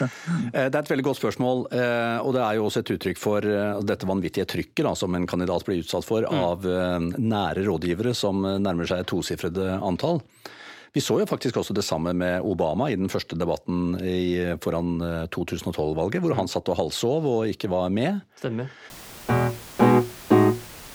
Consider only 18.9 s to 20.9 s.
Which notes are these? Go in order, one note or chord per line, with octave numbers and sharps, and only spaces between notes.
E2 B2 G#3
B2 G#3 B3 D#4 F#4
A2 G#3 D#4 F#4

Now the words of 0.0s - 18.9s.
Eh, Det er et veldig godt spørsmål, eh, og det er jo også et uttrykk for eh, dette vanvittige trykket da, som en kandidat blir utsatt for av eh, nære rådgivere som nærmer seg et tosifrede antall. Vi så jo faktisk også det samme med Obama i den første debatten i, foran eh, 2012-valget, hvor han satt og halvsov og ikke var med. Stemmer.